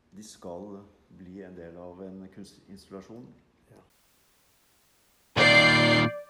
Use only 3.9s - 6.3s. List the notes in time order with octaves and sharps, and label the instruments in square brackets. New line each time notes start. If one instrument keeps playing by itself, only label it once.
[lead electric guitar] A#2 D#3 [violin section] D5 G6 C7